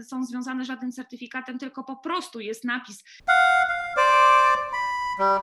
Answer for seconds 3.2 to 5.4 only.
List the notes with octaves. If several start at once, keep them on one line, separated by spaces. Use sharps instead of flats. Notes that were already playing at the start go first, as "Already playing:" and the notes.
F5 F#5
F5
C5 D5 D6
B5
G3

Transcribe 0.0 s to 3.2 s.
są związane z żadnym certyfikatem, tylko po prostu jest napis